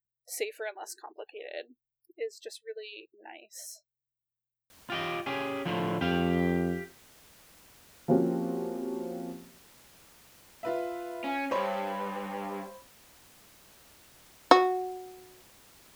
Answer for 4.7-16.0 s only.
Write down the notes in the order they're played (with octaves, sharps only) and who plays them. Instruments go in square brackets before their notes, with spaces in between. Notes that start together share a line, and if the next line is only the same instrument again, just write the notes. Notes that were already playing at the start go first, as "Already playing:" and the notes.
[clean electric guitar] F4 G4 D#5
C#4 G4 G#4
A2 D3 F3
[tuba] F2 [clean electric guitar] G4 F5
[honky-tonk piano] F3 A#3 C4 C#4 F#4 G4
[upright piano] F4 B4 E5
[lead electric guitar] C#4
[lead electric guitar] D2 G2 [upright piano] C5 C#5 B5
[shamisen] F#4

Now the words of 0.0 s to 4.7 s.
safer and less complicated is just really nice.